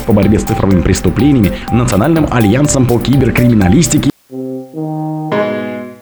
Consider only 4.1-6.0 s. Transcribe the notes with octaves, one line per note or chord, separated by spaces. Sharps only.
C3
D#3
G#2 B2 G#3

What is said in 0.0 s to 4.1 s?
по борьбе с цифровыми преступлениями, Национальным альянсом по киберкриминалистике